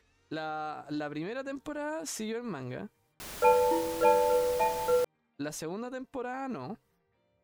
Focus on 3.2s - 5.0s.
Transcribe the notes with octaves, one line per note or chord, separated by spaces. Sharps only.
B4 D5 A5
E4
B4 D5 A5
B4
E5 A5
B4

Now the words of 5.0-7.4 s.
La segunda temporada no.